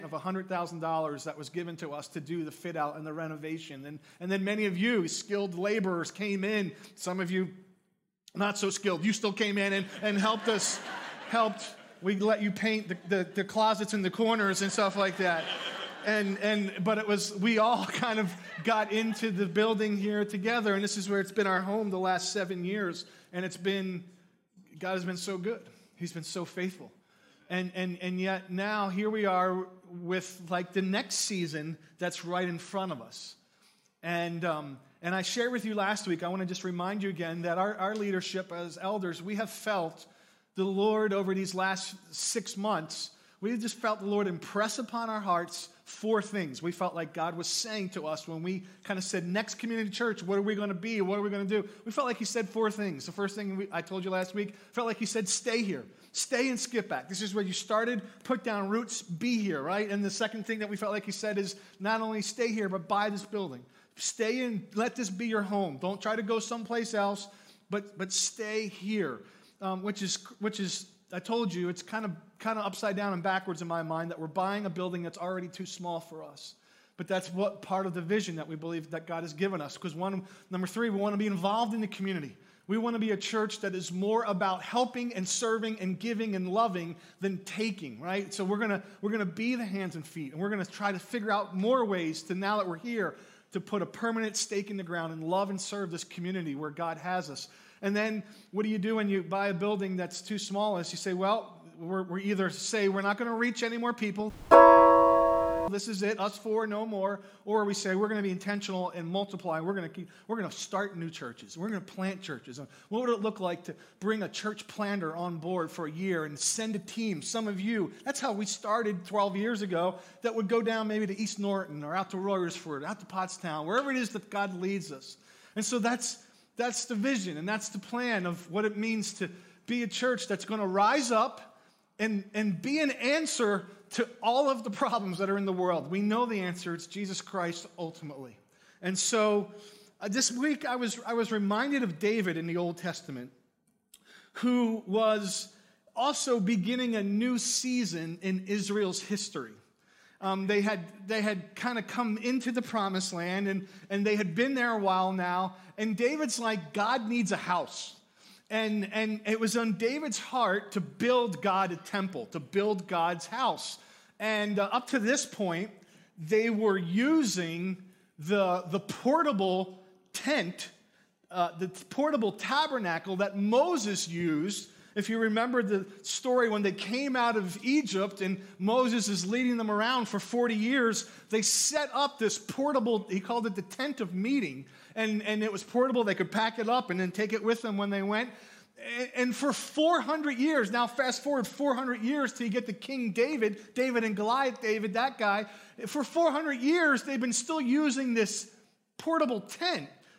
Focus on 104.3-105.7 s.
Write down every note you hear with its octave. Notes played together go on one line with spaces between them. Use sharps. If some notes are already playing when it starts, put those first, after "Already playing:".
E4 B4 C#5 A#5